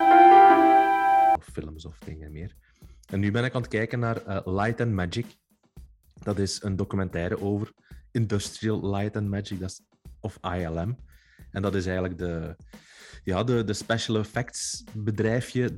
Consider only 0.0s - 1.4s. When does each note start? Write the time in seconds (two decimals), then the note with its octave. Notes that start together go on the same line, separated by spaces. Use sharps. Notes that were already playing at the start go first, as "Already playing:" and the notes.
Already playing: E4 G5
0.11 F4
0.31 G4
0.50 E4 G5